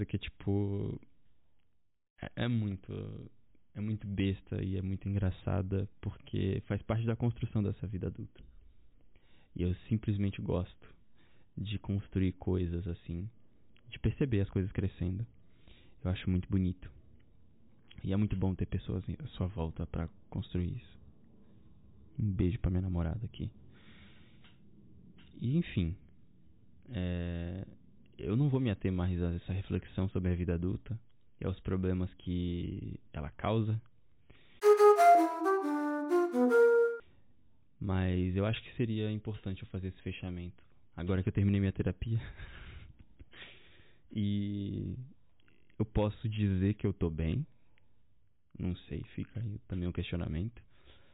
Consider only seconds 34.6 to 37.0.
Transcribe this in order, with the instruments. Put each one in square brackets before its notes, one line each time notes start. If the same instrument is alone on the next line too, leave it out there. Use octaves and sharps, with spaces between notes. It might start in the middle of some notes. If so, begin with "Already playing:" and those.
[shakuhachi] G#4
G#4
F5
E4
G4
D4
F4
B3
A#4